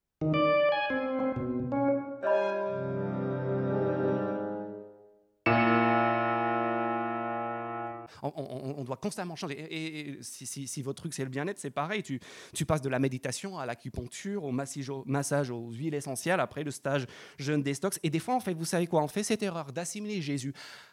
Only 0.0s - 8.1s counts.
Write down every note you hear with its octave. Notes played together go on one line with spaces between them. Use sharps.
D#3
D5
G#5
C4
C4
B2
C#4
G3 F4 C#5 D#5 G#5 B5
G2 C3 F3
G#2
A#2 E4 C#7 E7